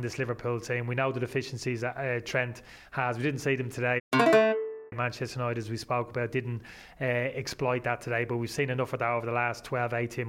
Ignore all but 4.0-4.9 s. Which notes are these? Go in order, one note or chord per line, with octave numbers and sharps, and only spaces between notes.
C3
A#3
E4
A3